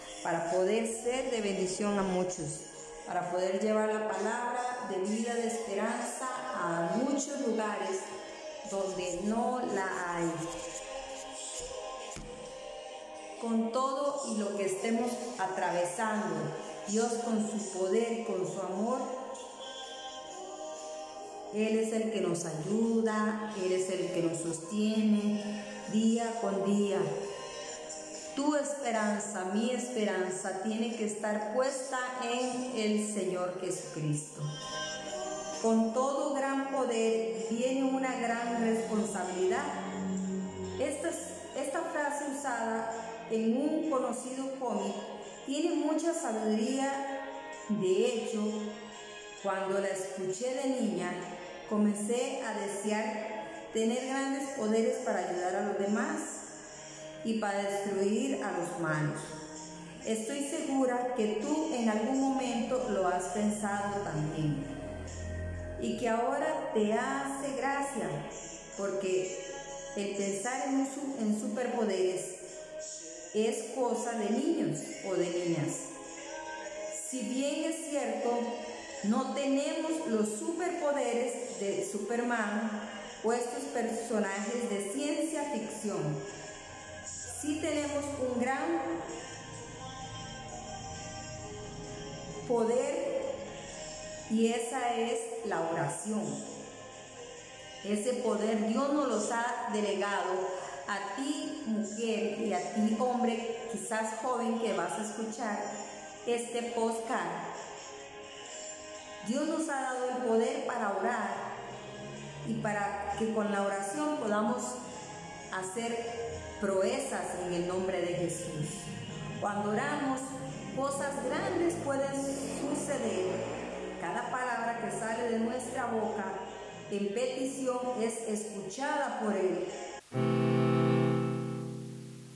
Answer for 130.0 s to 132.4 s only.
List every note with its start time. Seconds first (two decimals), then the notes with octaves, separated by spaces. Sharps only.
130.13 C3 E3 A3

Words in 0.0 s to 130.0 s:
para poder ser de bendición a muchos para poder llevar la palabra de vida, de esperanza a muchos lugares donde no la hay. Con todo y lo que estemos atravesando, Dios con su poder, con su amor, Él es el que nos ayuda, Él es el que nos sostiene día con día. Tu esperanza, mi esperanza, tiene que estar puesta en el Señor Jesucristo. Con todo gran poder viene una gran responsabilidad. Esta, esta frase usada en un conocido cómic tiene mucha sabiduría. De hecho, cuando la escuché de niña, comencé a desear tener grandes poderes para ayudar a los demás y para destruir a los malos. Estoy segura que tú en algún momento lo has pensado también y que ahora te hace gracia porque el pensar en, en superpoderes es cosa de niños o de niñas. Si bien es cierto, no tenemos los superpoderes de Superman o estos personajes de ciencia ficción. Sí tenemos un gran poder y esa es la oración. Ese poder Dios nos los ha delegado a ti mujer y a ti hombre, quizás joven que vas a escuchar este podcast. Dios nos ha dado el poder para orar y para que con la oración podamos hacer proezas en el nombre de Jesús. Cuando oramos, cosas grandes pueden suceder. Cada palabra que sale de nuestra boca en petición es escuchada por Él